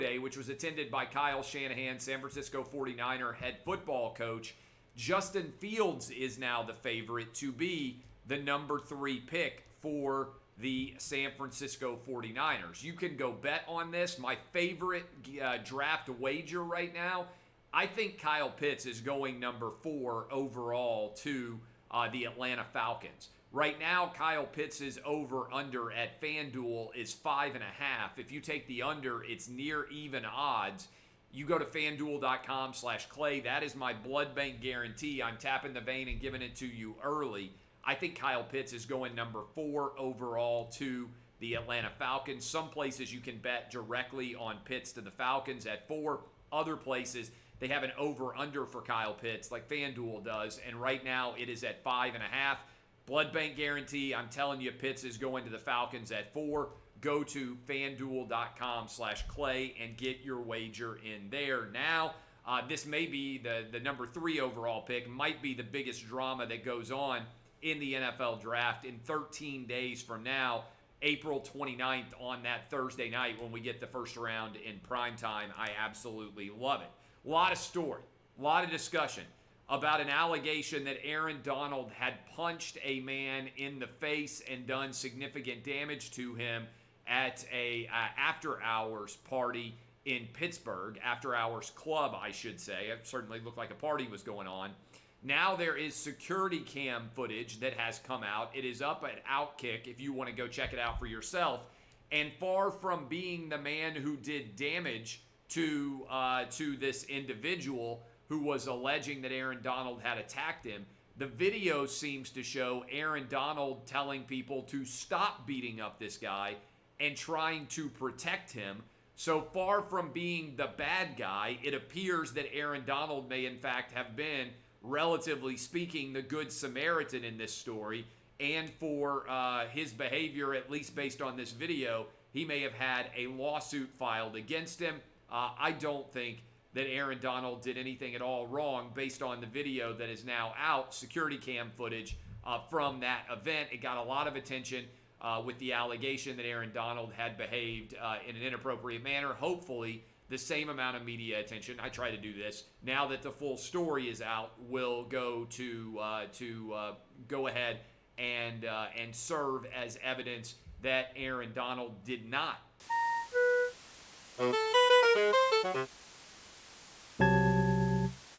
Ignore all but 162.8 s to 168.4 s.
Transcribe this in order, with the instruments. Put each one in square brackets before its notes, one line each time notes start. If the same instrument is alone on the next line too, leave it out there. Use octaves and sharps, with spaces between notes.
[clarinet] A#5
B4
[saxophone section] B2
A4
B4
B4
A#4
G#3
C5
A4
F#3
C3
[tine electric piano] C2 C3 F#3 G4 A5 G#6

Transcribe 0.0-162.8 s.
day, which was attended by Kyle Shanahan, San Francisco 49er head football coach. Justin Fields is now the favorite to be the number three pick for the San Francisco 49ers. You can go bet on this. My favorite uh, draft wager right now, I think Kyle Pitts is going number four overall to uh, the Atlanta Falcons. Right now, Kyle Pitts' over under at FanDuel is five and a half. If you take the under, it's near even odds you go to fanduel.com slash clay. That is my blood bank guarantee. I'm tapping the vein and giving it to you early. I think Kyle Pitts is going number four overall to the Atlanta Falcons. Some places you can bet directly on Pitts to the Falcons at four. Other places they have an over under for Kyle Pitts, like FanDuel does. And right now it is at five and a half. Blood bank guarantee. I'm telling you, Pitts is going to the Falcons at four go to fanduel.com slash clay and get your wager in there. Now, uh, this may be the, the number three overall pick, might be the biggest drama that goes on in the NFL draft in 13 days from now. April 29th on that Thursday night when we get the first round in prime time. I absolutely love it. A lot of story, a lot of discussion about an allegation that Aaron Donald had punched a man in the face and done significant damage to him at a uh, after hours party in Pittsburgh, after hours club, I should say. It certainly looked like a party was going on. Now there is security cam footage that has come out. It is up at Outkick if you want to go check it out for yourself. And far from being the man who did damage to uh, to this individual who was alleging that Aaron Donald had attacked him, the video seems to show Aaron Donald telling people to stop beating up this guy and trying to protect him So far from being the bad guy, it appears that Aaron Donald may, in fact, have been, relatively speaking, the good Samaritan in this story. And for uh, his behavior, at least based on this video, he may have had a lawsuit filed against him. Uh, I don't think that Aaron Donald did anything at all wrong based on the video that is now out, security cam footage uh, from that event. It got a lot of attention uh, with the allegation that Aaron Donald had behaved uh, in an inappropriate manner. Hopefully, the same amount of media attention. I try to do this now that the full story is out. Will go to uh, to uh, go ahead and uh, and serve as evidence that Aaron Donald did not